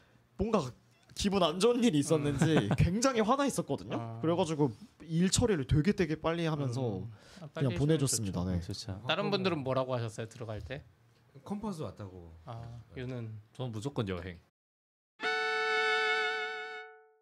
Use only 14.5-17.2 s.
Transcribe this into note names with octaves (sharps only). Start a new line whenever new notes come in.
A4 F#5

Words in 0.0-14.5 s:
뭔가 기분 안 좋은 일이 있었는지 굉장히 화나 있었거든요. 아. 그래가지고 일 처리를 되게 되게 빨리 하면서 음. 아, 그냥 보내줬습니다. 좋죠. 네. 좋죠. 다른 분들은 뭐라고 하셨어요? 들어갈 때? 컨퍼런스 왔다고 아, 유는 저는 무조건 여행.